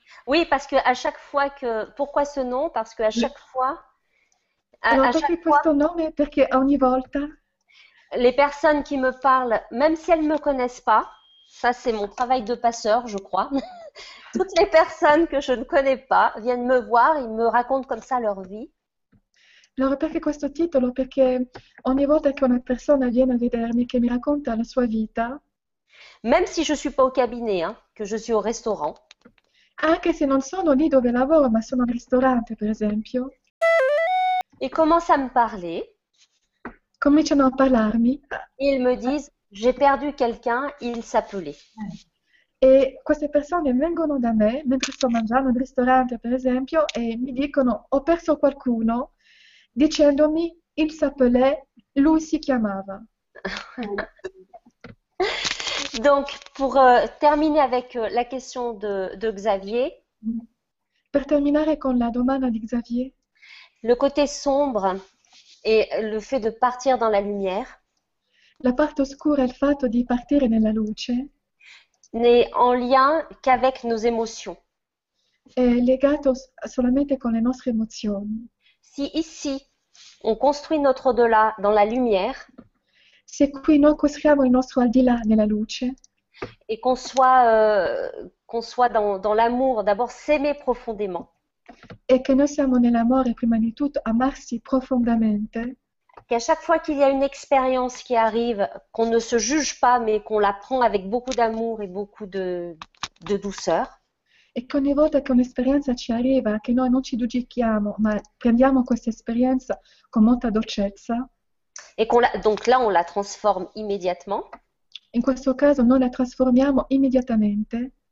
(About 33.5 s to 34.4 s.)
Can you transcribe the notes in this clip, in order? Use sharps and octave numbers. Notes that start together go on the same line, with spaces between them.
E5
C5
D5
E5
F#5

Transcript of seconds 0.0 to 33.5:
Oui, parce que à chaque fois que pourquoi ce nom? Parce que à chaque fois, à, à chaque fois? Perché ogni volta les personnes qui me parlent, même si elles ne me connaissent pas, ça c'est mon travail de passeur, je crois. Toutes les personnes que je ne connais pas viennent me voir, ils me racontent comme ça leur vie. Allora, perché questo titolo? Perché ogni volta che una persona viene a vedermi, che mi racconta la sua vita, Même si je ne suis pas au cabinet, hein, que je suis au restaurant, anche se non sono lì dove lavoro, ma sono al ristorante, per esempio,